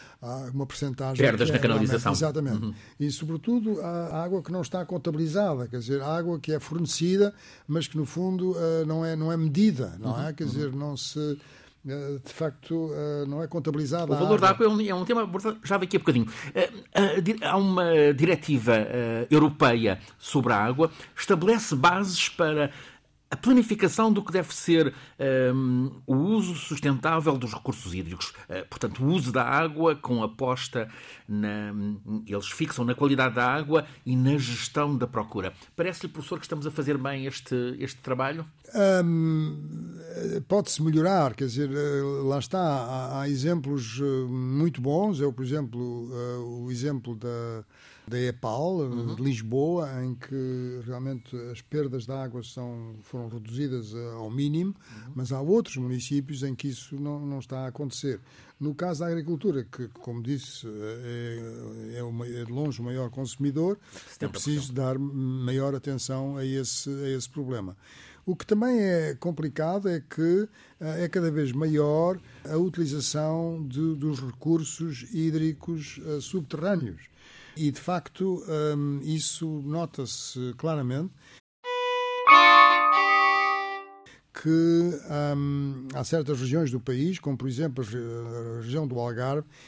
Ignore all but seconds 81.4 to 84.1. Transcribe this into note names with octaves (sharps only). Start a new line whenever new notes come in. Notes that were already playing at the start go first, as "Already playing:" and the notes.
B4
D4 F4 C#6 D#6 C#7
G4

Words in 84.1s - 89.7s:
que um, há certas regiões do país, como por exemplo a região do Algarve,